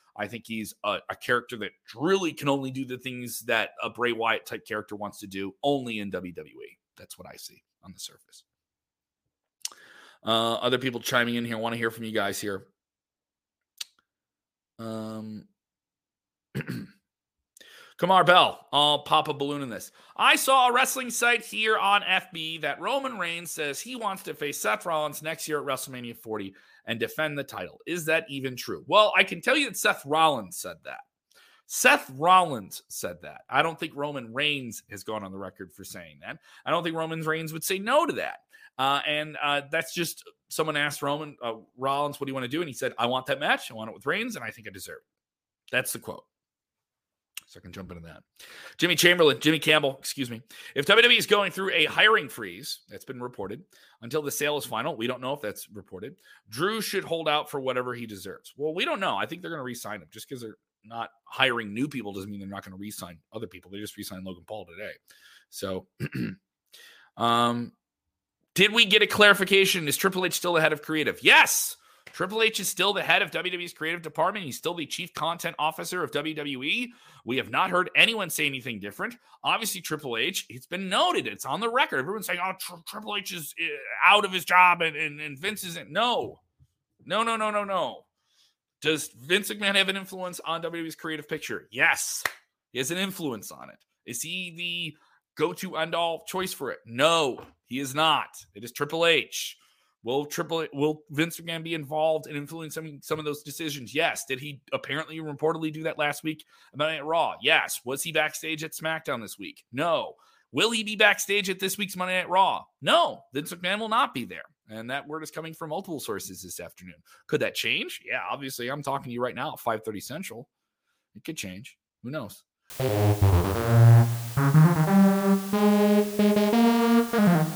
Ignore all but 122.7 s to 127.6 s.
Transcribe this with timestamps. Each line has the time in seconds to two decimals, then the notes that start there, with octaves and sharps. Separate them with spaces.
122.80 C3
122.88 G#2
123.22 G2
123.32 F2
123.44 G2
123.55 A#2
124.37 C#3
124.54 D#3
124.65 F3
124.76 D#3
124.87 G3
125.53 G#3
126.19 G#3
126.36 G#3
126.53 A#3
127.13 A#3
127.18 G#3
127.27 F3
127.35 D#3